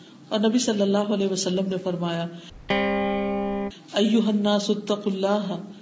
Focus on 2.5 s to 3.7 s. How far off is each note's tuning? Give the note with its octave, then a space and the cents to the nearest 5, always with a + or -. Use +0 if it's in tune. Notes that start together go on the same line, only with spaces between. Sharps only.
G3 +35 C4 +30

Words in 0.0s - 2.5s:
اور نبی صلی اللہ علیہ وسلم نے فرمایا